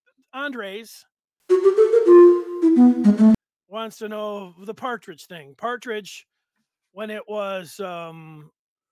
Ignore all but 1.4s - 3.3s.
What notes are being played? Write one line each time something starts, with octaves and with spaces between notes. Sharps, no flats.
F#4
G4
A4
A#4
F4
E4
B3
G#3
A3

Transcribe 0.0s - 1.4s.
Andres